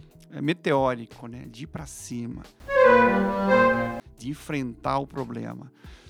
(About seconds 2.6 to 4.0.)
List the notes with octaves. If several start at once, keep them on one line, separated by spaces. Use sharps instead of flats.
C#5
C5
A#2 B4
G3
G3
A#2 C5
A#2